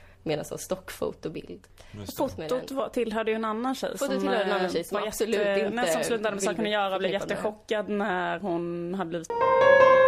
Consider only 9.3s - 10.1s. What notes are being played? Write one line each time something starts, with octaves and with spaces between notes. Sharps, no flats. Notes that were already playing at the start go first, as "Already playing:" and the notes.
Already playing: A#4
C5
C#5
C5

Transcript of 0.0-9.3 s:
med en sån stockfotobild. Fotot var- tillhörde ju en annan tjej Fotot tillhörde en annan tjej som var absolut jätte- inte som slutade med saken att göra och blev jättechockad när hon hade blivit